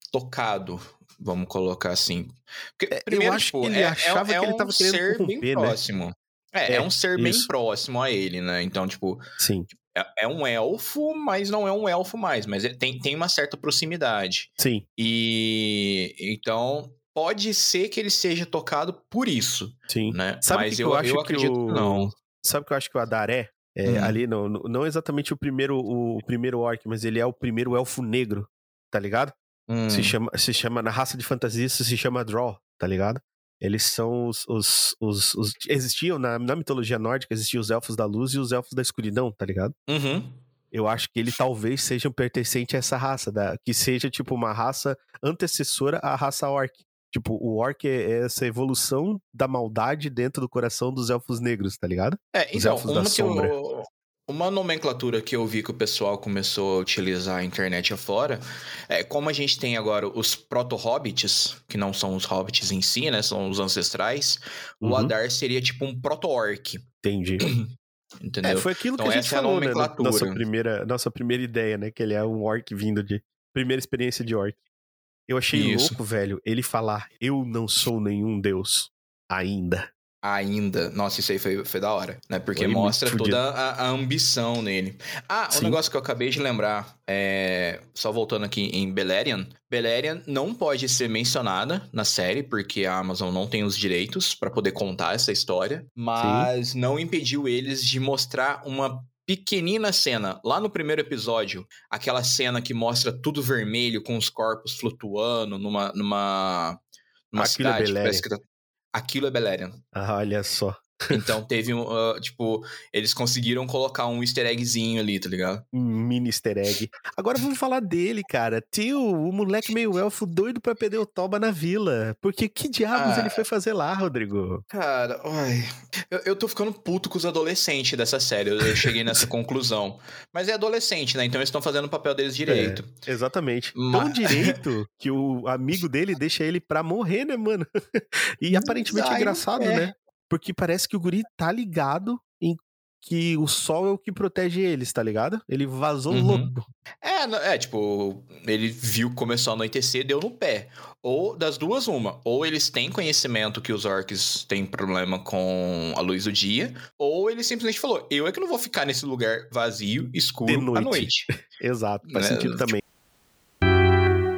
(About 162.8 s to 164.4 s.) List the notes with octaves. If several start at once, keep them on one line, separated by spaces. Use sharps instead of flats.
F#2 E4 F#4 G4 G5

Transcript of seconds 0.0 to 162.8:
tocado, vamos colocar assim. Porque, é, primeiro, eu acho tipo, que ele achava que ele tava um querendo ser corromper, bem né? próximo. É, é, um ser isso. bem próximo a ele, né? Então, tipo... Sim. É, um elfo, mas não é um elfo mais. Mas tem, tem uma certa proximidade. Sim. E... Então, pode ser que ele seja tocado por isso. Sim. Né? Sabe Mas que eu, eu, acho eu acredito que, o... não. Sabe o que eu acho que o Adar é? é hum. Ali, não, não exatamente o primeiro, o primeiro orc, mas ele é o primeiro elfo negro, tá ligado? Hum. Se, chama, se chama, na raça de fantasia, isso se chama Draw, tá ligado? Eles são os. os, os, os existiam na, na, mitologia nórdica, existiam os elfos da luz e os elfos da escuridão, tá ligado? Uhum. Eu acho que ele talvez seja um pertencente a essa raça, da, que seja tipo uma raça antecessora à raça orc. Tipo, o orc é essa evolução da maldade dentro do coração dos elfos negros, tá ligado? É, então, Os elfos da sombra. Eu, uma nomenclatura que eu vi que o pessoal começou a utilizar a internet afora é como a gente tem agora os proto-hobbits, que não são os hobbits em si, né? São os ancestrais. Uhum. O Adar seria tipo um proto-orc. Entendi. Entendeu? É, foi aquilo então, que a gente é falou, é a né? Nossa primeira, nossa primeira ideia, né? Que ele é um orc vindo de... Primeira experiência de orc. Eu achei Isso. louco, velho, ele falar, eu não sou nenhum deus ainda ainda. Nossa, isso aí foi, foi da hora, né? Porque foi mostra toda a, a, ambição nele. Ah, Sim. um negócio que eu acabei de lembrar, é... só voltando aqui em Beleriand. Beleriand não pode ser mencionada na série, porque a Amazon não tem os direitos para poder contar essa história, mas Sim. não impediu eles de mostrar uma pequenina cena, lá no primeiro episódio, aquela cena que mostra tudo vermelho com os corpos flutuando numa numa numa Aquilo é cidade, é que tá aquilo é Beleriand. Ah, olha só. Então teve um, uh, tipo, eles conseguiram colocar um easter eggzinho ali, tá ligado? Um mini easter egg. Agora vamos falar dele, cara. Tio, o moleque meio elfo doido pra perder o Toba na vila. Porque que diabos ah, ele foi fazer lá, Rodrigo? Cara, ai, eu, eu tô ficando puto com os adolescentes dessa série. Eu, eu cheguei nessa conclusão. Mas é adolescente, né? Então eles estão fazendo o papel deles direito. É, exatamente. Mas... Tão direito que o amigo dele deixa ele pra morrer, né, mano? e aparentemente é engraçado, é. né? Porque parece que o guri tá ligado em que o sol é o que protege eles, tá ligado? Ele vazou uhum. louco. É, é, tipo, ele viu que começou a anoitecer deu no pé. Ou das duas, uma. Ou eles têm conhecimento que os orcs têm problema com a luz do dia, ou ele simplesmente falou: eu é que não vou ficar nesse lugar vazio, escuro, noite. à noite. Exato, faz né? sentido também.